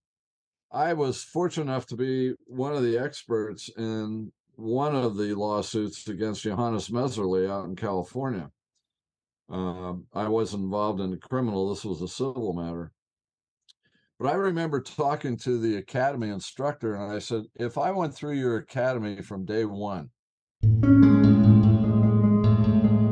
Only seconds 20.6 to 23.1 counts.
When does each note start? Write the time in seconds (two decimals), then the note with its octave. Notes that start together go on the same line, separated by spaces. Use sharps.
20.63 A2
20.83 C#4
21.02 G#3
21.23 A2
21.43 A2
21.63 A2
21.84 G#3
22.03 G#3
22.24 G#3
22.43 A2
22.64 A2
22.84 G#3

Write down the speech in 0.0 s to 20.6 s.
I was fortunate enough to be one of the experts in one of the lawsuits against Johannes Mehserle out in California. Uh, I wasn't involved in a criminal, this was a civil matter. But I remember talking to the academy instructor, and I said, if I went through your academy from day one,